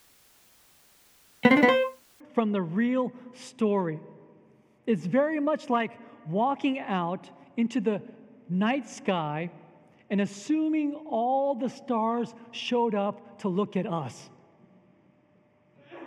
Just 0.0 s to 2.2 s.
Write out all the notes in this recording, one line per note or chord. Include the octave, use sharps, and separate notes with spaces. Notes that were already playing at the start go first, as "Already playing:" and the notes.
B3
C4
D4
B3
C5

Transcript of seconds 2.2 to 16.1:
from the real story. It's very much like walking out into the night sky and assuming all the stars showed up to look at us.